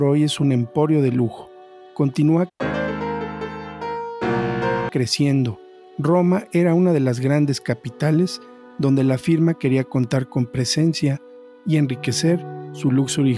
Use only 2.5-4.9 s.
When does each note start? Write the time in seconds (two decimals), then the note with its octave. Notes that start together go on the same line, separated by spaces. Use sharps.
2.60 D#2 D#3 G#3 C4 C#5 D#5
2.74 C5 D5
2.88 A4
3.01 A#4
3.21 A4
3.41 A4
3.81 A#4
4.21 C2 A#2 F#3 A#3
4.62 A#4 C5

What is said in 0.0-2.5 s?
hoy es un emporio de lujo, continúa